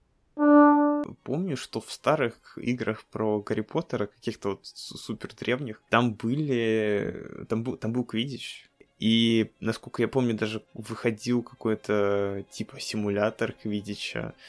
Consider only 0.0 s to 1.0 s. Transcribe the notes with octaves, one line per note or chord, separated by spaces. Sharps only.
D4